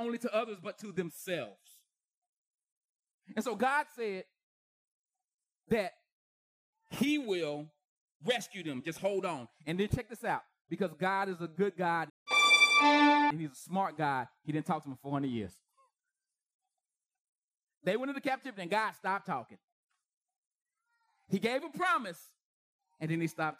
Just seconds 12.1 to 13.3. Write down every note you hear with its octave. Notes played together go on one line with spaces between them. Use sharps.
D6
D4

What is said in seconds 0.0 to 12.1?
only to others, but to themselves. And so God said that He will rescue them. Just hold on. And then check this out because God is a good God